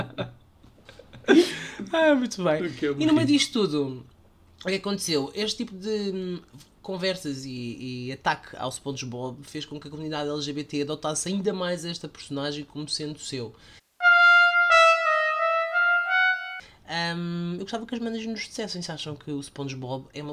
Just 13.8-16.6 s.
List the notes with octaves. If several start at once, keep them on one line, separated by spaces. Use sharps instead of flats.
F5
E5
D#5
E5
F5
F#5